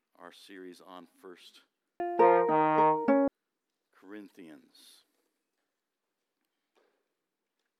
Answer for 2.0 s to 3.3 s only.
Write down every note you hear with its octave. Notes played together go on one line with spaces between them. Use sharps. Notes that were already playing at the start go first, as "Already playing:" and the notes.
Already playing: F4
F3 A#4
D#3 D#4
A#4
C#4